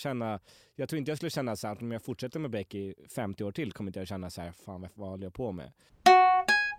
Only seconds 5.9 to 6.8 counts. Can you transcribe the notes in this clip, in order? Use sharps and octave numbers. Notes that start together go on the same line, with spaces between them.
F#4
G#5